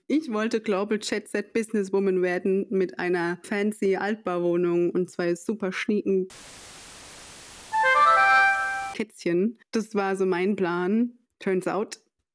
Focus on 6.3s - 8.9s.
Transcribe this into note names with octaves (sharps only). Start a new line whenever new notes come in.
A5
C5
D5
E5
G5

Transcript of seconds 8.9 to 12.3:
Kätzchen. Das war so mein Plan. Turns out,